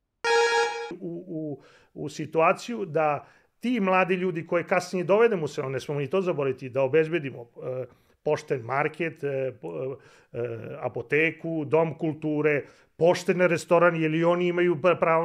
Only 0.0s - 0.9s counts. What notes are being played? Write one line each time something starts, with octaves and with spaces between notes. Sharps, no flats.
A#4 G#5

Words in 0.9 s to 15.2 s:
u, u, u situaciju da ti mladi ljudi koje kasnije dovedemo se, ne smo ni to zaboraviti, da obezbedimo e, pošten market, e, e, apoteku, dom kulture, poštene restoran, jer i oni imaju pravo